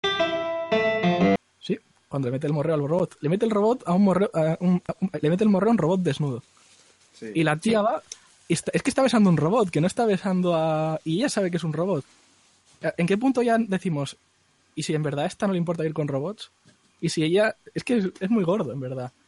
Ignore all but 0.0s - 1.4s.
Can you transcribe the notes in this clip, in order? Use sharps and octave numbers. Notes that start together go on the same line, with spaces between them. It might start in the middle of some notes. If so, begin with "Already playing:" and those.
G4
E4
A3
F3
G2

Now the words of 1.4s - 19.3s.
Sí, cuando le mete el morreo al robot. Le mete el robot a un morreo, a un- a un- le mete el morreo a un robot desnudo. Y la tía va. y está- es que está besando a un robot, que no está besando a. Y ella sabe que es un robot. ¿En qué punto ya decimos, y si en verdad a esta no le importa ir con robots? Y si ella. Es que es, es muy gordo, en verdad.